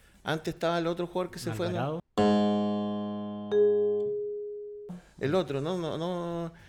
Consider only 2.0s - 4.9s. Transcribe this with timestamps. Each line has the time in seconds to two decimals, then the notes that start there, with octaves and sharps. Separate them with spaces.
2.18 G#2
3.52 G#4